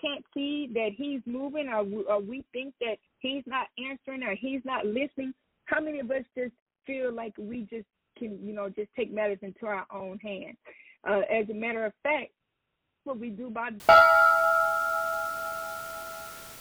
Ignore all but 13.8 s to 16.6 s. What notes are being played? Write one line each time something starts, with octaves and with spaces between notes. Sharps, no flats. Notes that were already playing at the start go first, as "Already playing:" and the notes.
E5 G#5 E6 F6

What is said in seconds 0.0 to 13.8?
can't see that he's moving or, or we think that he's not answering or he's not listening, how many of us just feel like we just can, you know, just take matters into our own hand? Uh, as a matter of fact, what we do by